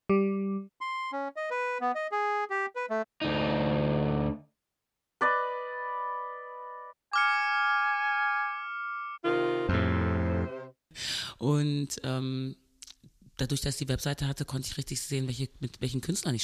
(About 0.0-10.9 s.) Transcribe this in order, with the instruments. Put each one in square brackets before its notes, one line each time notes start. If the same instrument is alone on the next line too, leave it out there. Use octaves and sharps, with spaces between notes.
[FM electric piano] G3
[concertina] C6
C#4
D#5
B4
B3
D#5
G#4
G4
B4
A3
[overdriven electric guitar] D2 D#4
[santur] B4 D5 D#5
[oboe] G#5 [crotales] D6 F6 C#7
[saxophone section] C3 D#3 F4
[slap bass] F2 A2 [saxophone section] C3 C5